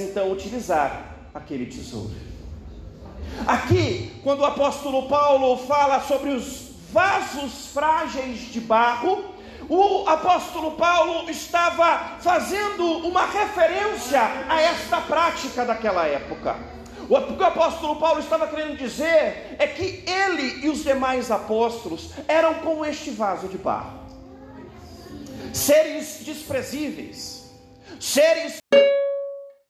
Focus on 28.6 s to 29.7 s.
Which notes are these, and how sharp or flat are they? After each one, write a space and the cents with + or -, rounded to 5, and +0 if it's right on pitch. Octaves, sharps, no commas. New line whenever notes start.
C#5 +15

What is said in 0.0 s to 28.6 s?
então utilizar aquele tesouro. Aqui, quando o apóstolo Paulo fala sobre os vasos frágeis de barro, o apóstolo Paulo estava fazendo uma referência a esta prática daquela época. O que o apóstolo Paulo estava querendo dizer é que ele e os demais apóstolos eram como este vaso de barro, seres desprezíveis, seres